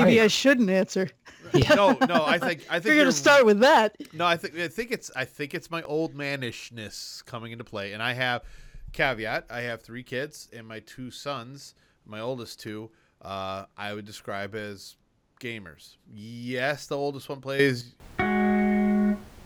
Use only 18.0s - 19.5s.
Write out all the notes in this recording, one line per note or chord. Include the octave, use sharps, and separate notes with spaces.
G#3 F#4